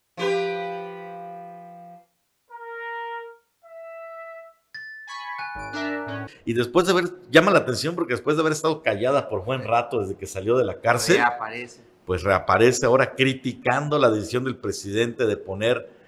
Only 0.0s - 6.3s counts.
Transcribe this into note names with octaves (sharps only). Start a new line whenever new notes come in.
F3 G4 B4
A#4
E5
A6
G#5 B5 C#6
G#5 F#6
G#1 D7
D4 A#4 E5 F#6
A2 C#4